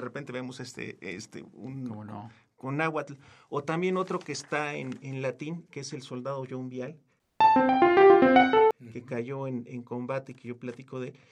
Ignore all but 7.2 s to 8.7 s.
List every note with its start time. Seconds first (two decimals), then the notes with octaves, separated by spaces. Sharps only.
7.40 A5
7.56 C4
7.69 G5
7.82 F4
7.97 G4
8.10 F4
8.22 C4
8.36 F#5
8.53 A4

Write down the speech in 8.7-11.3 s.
que cayó en, en, combate, que yo platico de,